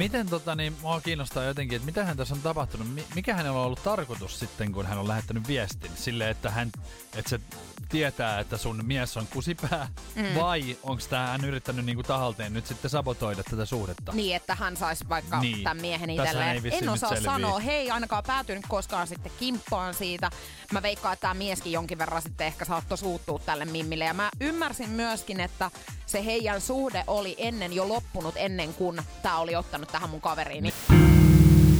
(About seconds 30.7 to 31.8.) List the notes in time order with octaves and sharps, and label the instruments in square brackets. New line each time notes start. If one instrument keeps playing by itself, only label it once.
[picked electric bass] C#2 G2 D#3 F3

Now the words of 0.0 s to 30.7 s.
Miten tota, niin, mua kiinnostaa jotenkin, että mitä hän tässä on tapahtunut, Mi- mikä hänellä on ollut tarkoitus sitten, kun hän on lähettänyt viestin sille, että hän, että se tietää, että sun mies on kusipää, mm. vai onko tämä hän yrittänyt niinku tahalteen nyt sitten sabotoida tätä suhdetta? Niin, että hän saisi vaikka Niin. tämän miehen itselleen. En osaa sanoa, hei ainakaan päätynyt koskaan sitten kimppaan siitä. Mä veikkaan, että tämä mieskin jonkin verran sitten ehkä saattoi suuttua tälle mimmille. Ja mä ymmärsin myöskin, että se heidän suhde oli ennen jo loppunut, ennen kuin tämä oli ottanut tähän mun kaveriini